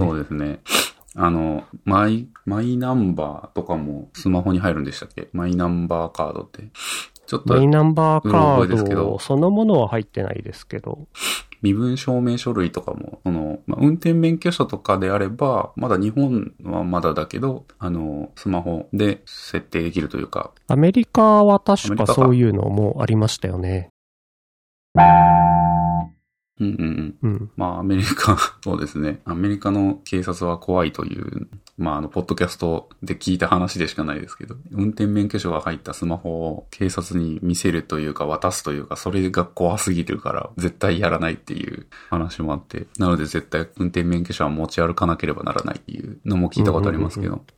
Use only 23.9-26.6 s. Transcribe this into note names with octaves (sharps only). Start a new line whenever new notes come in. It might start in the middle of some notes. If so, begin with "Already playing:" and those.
D#2 E3 F5 G5 A5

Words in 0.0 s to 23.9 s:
そうですね。あの、マイ、マイナンバーとかもスマホに入るんでしたっけ？マイナンバーカードって。ちょっとマイナンバーカードそのものは入ってないですけど、身分証明書類とかも、その、まあ、運転免許証とかであれば、まだ日本はまだだけど、あの、スマホで設定できるというか、アメリカは確かそういうのもありましたよね。